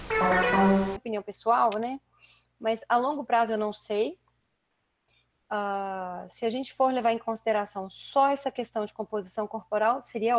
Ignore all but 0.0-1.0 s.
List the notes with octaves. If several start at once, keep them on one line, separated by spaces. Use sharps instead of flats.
A4
F#3
F#4
B4
G3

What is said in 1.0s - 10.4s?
opinião pessoal, né? Mas a longo prazo eu não sei. Uh, se a gente for levar em consideração só essa questão de composição corporal, seria